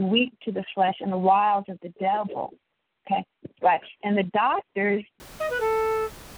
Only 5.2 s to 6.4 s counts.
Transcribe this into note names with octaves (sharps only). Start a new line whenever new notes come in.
D#5
B4
A4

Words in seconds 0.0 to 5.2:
weak to the flesh and the wiles of the devil. Okay, right. And the doctors,